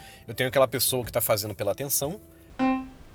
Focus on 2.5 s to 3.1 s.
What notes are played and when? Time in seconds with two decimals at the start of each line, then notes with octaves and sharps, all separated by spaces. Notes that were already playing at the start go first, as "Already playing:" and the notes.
2.59 C4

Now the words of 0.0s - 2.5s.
eu tenho aquela pessoa que está fazendo pela atenção,